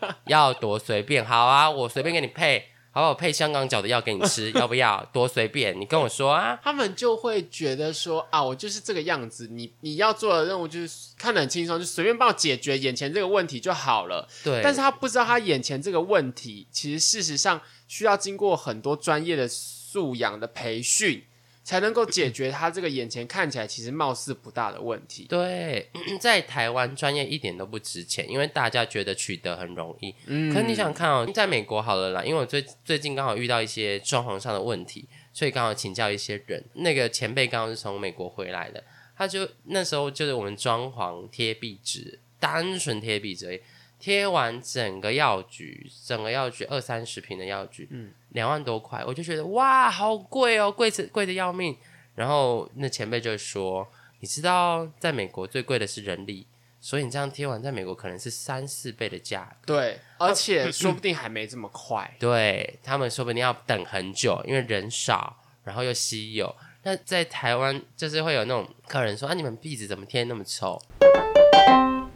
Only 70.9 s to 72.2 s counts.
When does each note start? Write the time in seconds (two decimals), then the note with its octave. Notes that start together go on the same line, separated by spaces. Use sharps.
71.01 C#5
71.14 A4
71.35 D5
71.53 G4
71.67 C4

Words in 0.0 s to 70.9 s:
要多随便，好啊，我随便给你配，好不好？我配香港脚的药给你吃， 要不要？多随便，你跟我说啊。他们就会觉得说啊，我就是这个样子，你你要做的任务就是看得很轻松，就随便帮我解决眼前这个问题就好了。对，但是他不知道他眼前这个问题，其实事实上需要经过很多专业的素养的培训，才能够解决他这个眼前看起来其实貌似不大的问题。对，在台湾专业一点都不值钱，因为大家觉得取得很容易。嗯可是你想想看哦，在美国好了啦，因为我最最近刚好遇到一些装潢上的问题，所以刚好请教一些人。那个前辈刚好是从美国回来的，他就那时候就是我们装潢贴壁纸，单纯贴壁纸而已，贴完整个药局，整个药局二三十平的药局，嗯，两万多块，我就觉得哇，好贵哦，贵子贵的要命。然后那前辈就说，你知道在美国最贵的是人力。所以你这样贴完，在美国可能是三四倍的价格。对，而且说不定还没这么快。对他们说不定要等很久，因为人少，然后又稀有。那在台湾就是会有那种客人说：“啊，你们壁纸怎么贴那么丑？